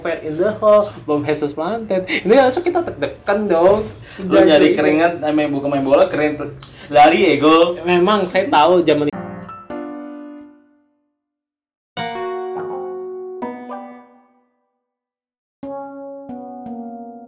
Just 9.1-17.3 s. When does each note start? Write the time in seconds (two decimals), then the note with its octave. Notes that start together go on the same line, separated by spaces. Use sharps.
9.13 A#1 G2 F3
9.49 E6
9.70 B3 D4 F4
11.97 A#3 B4 F#5
12.15 F#4
12.56 F2 G#2 D#3
12.70 F#2 C4
13.42 B3 D#4
13.69 B4 D5 G5
15.63 C#4
16.29 B3
16.66 A#3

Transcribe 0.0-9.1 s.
fire in the hole bom been planted ini langsung kita deg-degan dong Lu nyari keringat eh, main bukan main bola keren lari ego. Memang saya tahu zaman